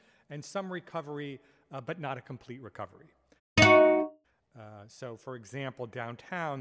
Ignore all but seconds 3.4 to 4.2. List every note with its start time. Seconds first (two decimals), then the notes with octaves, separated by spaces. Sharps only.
3.58 D#4 F#4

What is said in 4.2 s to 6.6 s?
Uh, so, for example, downtown,